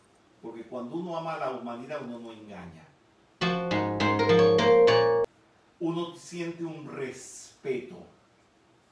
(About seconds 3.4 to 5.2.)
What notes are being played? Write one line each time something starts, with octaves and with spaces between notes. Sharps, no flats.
F3 F#4
G#2
G#2 C5
A#4
F3
C#5
A#3 C5
A#2 C#5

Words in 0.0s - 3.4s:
Porque cuando uno ama a la humanidad, uno no engaña.